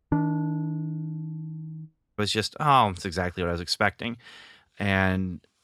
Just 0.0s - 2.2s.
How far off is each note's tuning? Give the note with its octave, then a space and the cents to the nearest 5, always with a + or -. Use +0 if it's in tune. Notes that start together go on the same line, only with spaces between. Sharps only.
D#3 +30 D4 -10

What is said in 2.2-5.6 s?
was just, oh, it's exactly what I was expecting. And